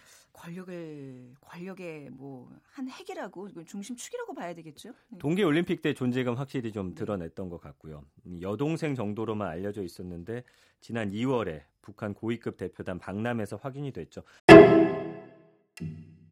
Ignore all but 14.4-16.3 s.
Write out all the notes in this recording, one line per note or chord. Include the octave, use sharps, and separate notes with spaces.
C2 B2 E4 G#4 C5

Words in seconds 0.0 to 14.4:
권력을 권력의 뭐 한 핵이라고 중심축이라고 봐야 되겠죠. 네. 동계 올림픽 때 존재감 확실히 좀 드러냈던 것 같고요. 여동생 정도로만 알려져 있었는데 지난 2월에 북한 고위급 대표단 박람에서 확인이 됐죠.